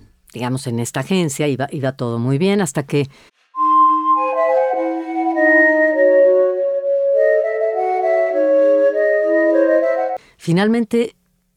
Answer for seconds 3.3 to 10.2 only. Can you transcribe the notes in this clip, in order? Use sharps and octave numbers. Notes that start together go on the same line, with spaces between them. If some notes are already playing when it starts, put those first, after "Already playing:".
D#4 C6
D#4
C5 G#5
E5
C5 G#5
F#5
E4 F#5
E4
D#4 D#5
D#4
F#4 C#5
F#4
C#5
C#5
A4 D#5
A4 E5
E5
F#4 F#5
C#5 E5
D#5
D#4 C#5
G#4
G#4 D#5
E4
C5 C#5
D#5
C5 E5
F#5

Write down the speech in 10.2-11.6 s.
finalmente,